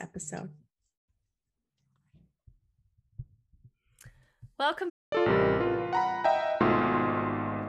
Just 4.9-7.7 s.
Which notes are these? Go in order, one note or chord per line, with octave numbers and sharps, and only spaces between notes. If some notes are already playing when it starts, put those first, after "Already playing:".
F4 A4 D5
A1 C3 G3 A#4
F4 B4
F#5 A#5 B5
D#5 E5 F#5 G5 A#5
G#1 G#2 B2 A3 F4 C6